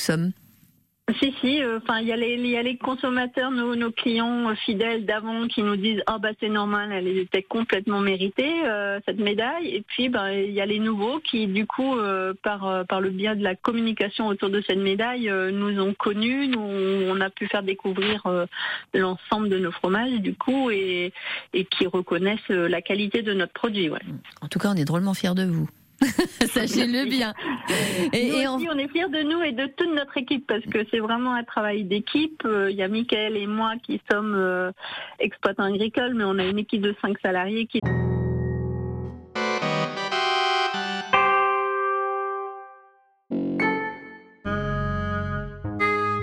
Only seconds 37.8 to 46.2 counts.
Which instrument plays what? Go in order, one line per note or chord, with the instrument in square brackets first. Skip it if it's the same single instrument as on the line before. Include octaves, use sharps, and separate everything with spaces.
[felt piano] E1 E2 B2 F#3 A#6
[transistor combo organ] A3 F#4 B4 C5 D5
D#3 G3 B3 C#5 D#5
G4 D5 B5
F#4 G4 E5 G5 C6 D#6
G3 F#5 A5
[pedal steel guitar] G4 C5
[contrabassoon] F#1
[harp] A4 C#7
[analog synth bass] F#1 [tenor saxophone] G#3
[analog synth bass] G#2
[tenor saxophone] G#4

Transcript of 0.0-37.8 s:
sommes? Si, si, euh, enfin, il y, a les- y a les consommateurs, nos, clients euh, fidèles d'avant qui nous disent Ah, bah, c'est normal, elle était complètement méritée, euh, cette médaille. Et puis, bah, il y a les nouveaux qui, du coup, par, par le biais de la communication autour de cette médaille, nous ont connus, nous, on a pu faire découvrir l'ensemble de nos fromages, du coup, et, et qui reconnaissent la qualité de notre produit. Ouais. En tout cas, on est drôlement fiers de vous. Sachez-le bien. Et, nous et aussi, on est fiers de nous et de toute notre équipe parce que c'est vraiment un travail d'équipe. Euh, Il y a Mickaël et moi qui sommes euh, exploitants agricoles, mais on a une équipe de cinq salariés qui